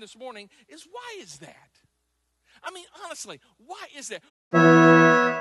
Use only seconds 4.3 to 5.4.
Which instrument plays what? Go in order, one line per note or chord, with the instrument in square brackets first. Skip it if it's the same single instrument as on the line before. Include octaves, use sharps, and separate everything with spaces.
[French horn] E3 [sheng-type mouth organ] B3 C#5 E5